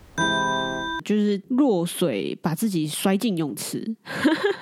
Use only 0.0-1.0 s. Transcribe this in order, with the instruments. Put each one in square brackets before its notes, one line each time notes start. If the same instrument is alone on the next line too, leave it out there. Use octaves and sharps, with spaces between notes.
[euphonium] C3 [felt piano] E3 G#3 [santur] E4 [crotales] G6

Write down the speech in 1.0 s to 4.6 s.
就是落水，把自己摔进泳池。